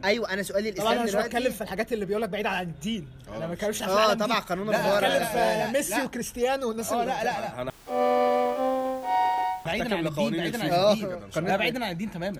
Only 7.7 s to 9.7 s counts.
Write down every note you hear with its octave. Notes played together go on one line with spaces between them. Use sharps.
B3 D5
C4
F#5 A#5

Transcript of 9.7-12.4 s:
بعيدا عن الدين لقوانين بعيدا عن. الدين. آه، لا بعيدا عن الدين تماما.